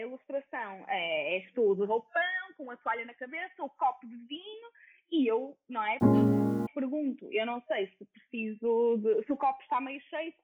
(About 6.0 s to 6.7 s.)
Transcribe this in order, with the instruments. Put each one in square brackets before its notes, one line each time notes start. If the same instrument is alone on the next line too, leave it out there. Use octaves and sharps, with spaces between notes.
[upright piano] A#2 G#3 C#4